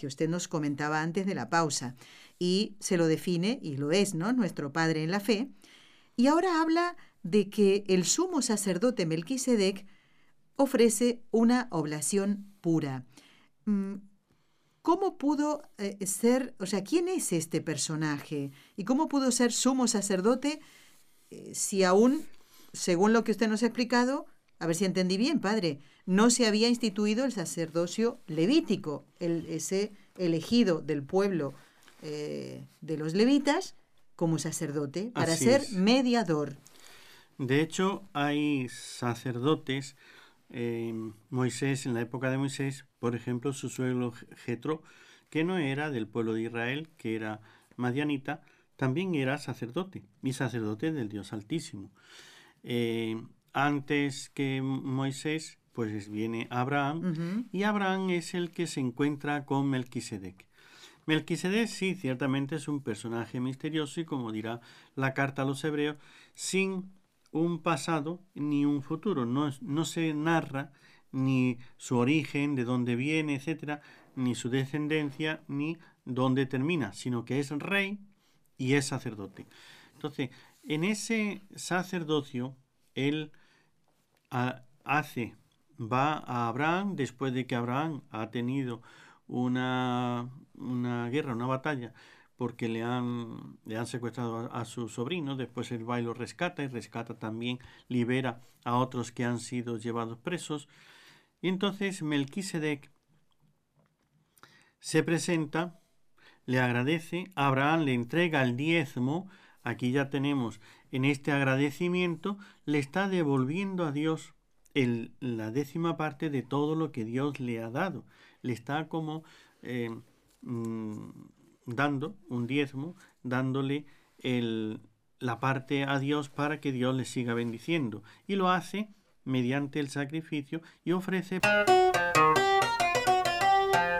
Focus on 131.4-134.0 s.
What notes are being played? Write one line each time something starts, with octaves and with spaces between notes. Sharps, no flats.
G#3
F#4
F3
D#3
G4
A#4
F4
B4
F#4
F4
G4
F3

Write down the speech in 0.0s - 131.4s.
que usted nos comentaba antes de la pausa, y se lo define, y lo es, ¿no? Nuestro Padre en la fe. Y ahora habla de que el sumo sacerdote Melquisedec ofrece una oblación pura. Mm, ¿Cómo pudo eh, ser, o sea, quién es este personaje? ¿Y cómo pudo ser sumo sacerdote eh, si aún según lo que usted nos ha explicado, a ver si entendí bien, padre, no se había instituido el sacerdocio levítico, el, ese elegido del pueblo eh, de los levitas como sacerdote para ser mediador. De hecho, hay sacerdotes, eh, Moisés, en la época de Moisés, por ejemplo, su suegro Jetro, que no era del pueblo de Israel, que era madianita, también era sacerdote, y sacerdote del Dios Altísimo. Eh, antes que Moisés, pues viene Abraham, y Abraham es el que se encuentra con Melquisedec. Melquisedec sí, ciertamente es un personaje misterioso y como dirá la carta a los hebreos, sin un pasado ni un futuro. No, no se narra ni su origen, de dónde viene, etcétera, ni su descendencia, ni dónde termina, sino que es rey y es sacerdote. Entonces, en ese sacerdocio, él ah, hace, va a Abraham después de que Abraham ha tenido una, una guerra, una batalla, porque le han, le han secuestrado a, su sobrino, después él va y lo rescata y rescata también, libera a otros que han sido llevados presos. Y entonces Melquisedec se presenta, le agradece, Abraham le entrega el diezmo, aquí ya tenemos en este agradecimiento, le está devolviendo a Dios el, la décima parte de todo lo que Dios le ha dado. Le está como eh, mm, dando un diezmo, dándole el, la parte a Dios para que Dios le siga bendiciendo. Y lo hace mediante el sacrificio y ofrece